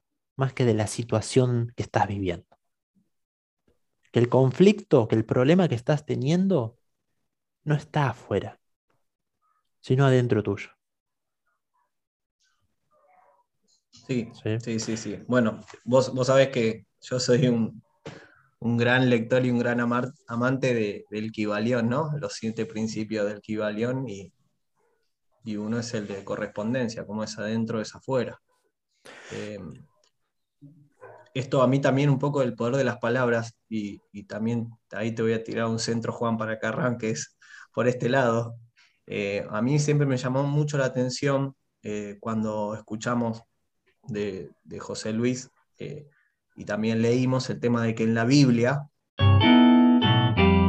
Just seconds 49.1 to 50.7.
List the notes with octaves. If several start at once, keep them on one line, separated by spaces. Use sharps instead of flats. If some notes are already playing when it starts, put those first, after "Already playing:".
C2 G2 C#5
B3 D#4 E4 A4
B1 E2 A2 F#4 A4
F2 G3 G4 D5 F5